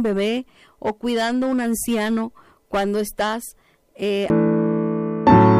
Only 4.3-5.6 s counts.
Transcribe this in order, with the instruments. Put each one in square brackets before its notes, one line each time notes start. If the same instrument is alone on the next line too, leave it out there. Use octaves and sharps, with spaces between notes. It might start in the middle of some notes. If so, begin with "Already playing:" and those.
Already playing: [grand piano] E3 A3 D4
A2 F#3 A3 C#4 A5